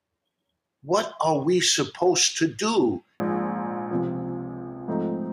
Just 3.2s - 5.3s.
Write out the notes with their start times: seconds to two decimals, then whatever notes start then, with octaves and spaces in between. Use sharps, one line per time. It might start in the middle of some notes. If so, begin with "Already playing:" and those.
Already playing: A#1 G#2 F3 G#3
3.91 C#2 C3 F3
4.88 G#2 F3 A3 C4 D#4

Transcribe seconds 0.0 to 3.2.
what are we supposed to do?